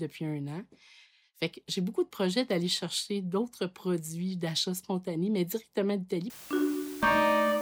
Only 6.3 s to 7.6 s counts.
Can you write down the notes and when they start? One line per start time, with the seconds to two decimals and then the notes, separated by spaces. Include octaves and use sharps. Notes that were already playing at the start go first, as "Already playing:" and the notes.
6.51 D4 F#4
7.03 A3 D#4 D5 A#5 C#6 G6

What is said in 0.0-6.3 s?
depuis un an. Fait que j'ai beaucoup de projets d'aller chercher d'autres produits d'achat spontané, mais directement d'Italie,